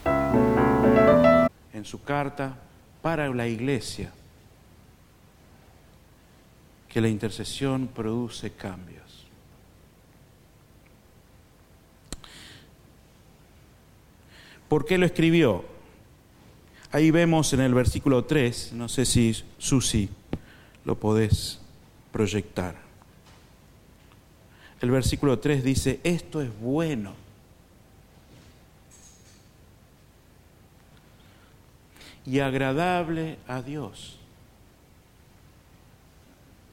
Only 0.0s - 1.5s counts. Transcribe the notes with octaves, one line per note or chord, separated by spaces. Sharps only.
C#2 E5
B2 A3 C#4
C#2
B2 A3 C#4
E5
E2 D5
E5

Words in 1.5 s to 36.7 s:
en su carta para la iglesia que la intercesión produce cambios. ¿Por qué lo escribió? Ahí vemos en el versículo 3, no sé si Susi lo podés proyectar. El versículo 3 dice, esto es bueno y agradable a Dios.